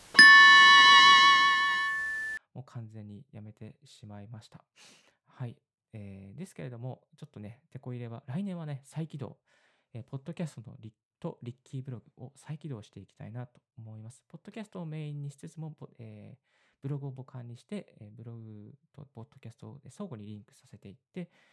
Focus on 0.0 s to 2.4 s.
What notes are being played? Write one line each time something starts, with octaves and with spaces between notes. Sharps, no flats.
B5 C#6 A6